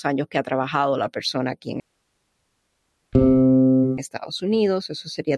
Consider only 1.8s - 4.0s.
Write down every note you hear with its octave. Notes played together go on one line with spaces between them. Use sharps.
C3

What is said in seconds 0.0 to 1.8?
años que ha trabajado la persona aquí en